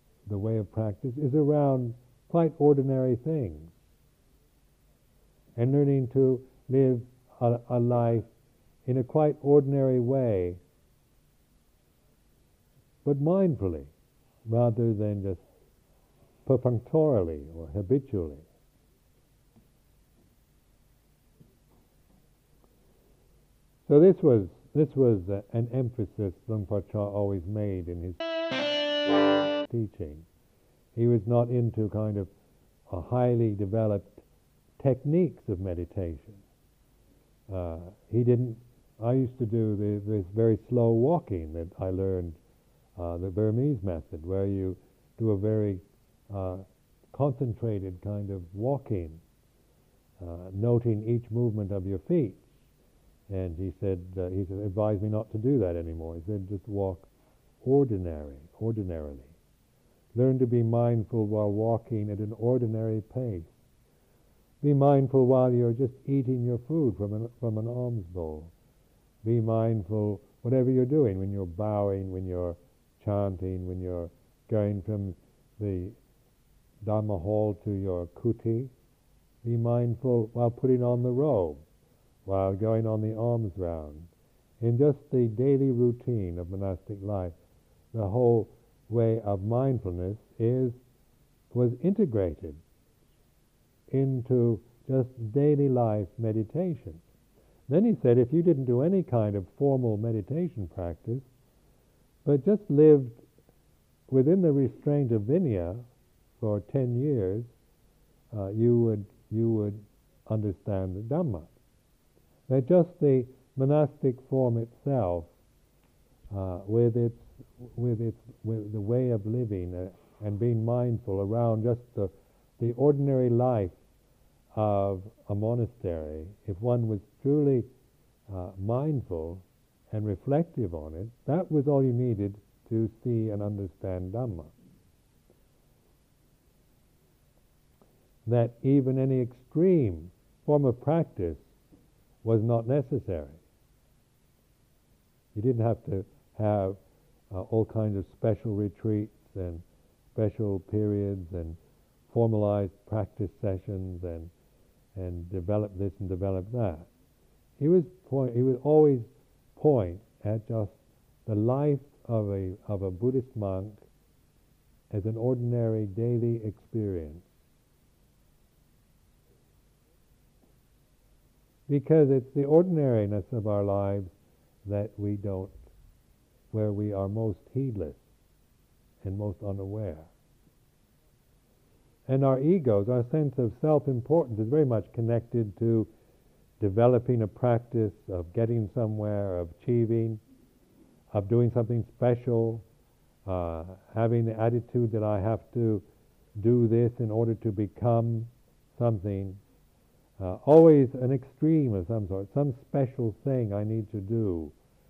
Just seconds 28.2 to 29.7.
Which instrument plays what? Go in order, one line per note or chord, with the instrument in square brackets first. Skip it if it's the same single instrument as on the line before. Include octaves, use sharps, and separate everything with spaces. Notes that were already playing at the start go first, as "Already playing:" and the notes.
Already playing: [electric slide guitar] E4
C4
D4
[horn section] G2 D3 G3